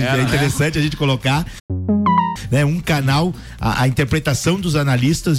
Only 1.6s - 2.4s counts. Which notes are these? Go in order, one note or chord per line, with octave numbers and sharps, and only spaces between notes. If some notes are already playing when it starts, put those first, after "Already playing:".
F#2
G#3
F3 B5
A#5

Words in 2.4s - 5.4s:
né? Um canal, a, a interpretação dos analistas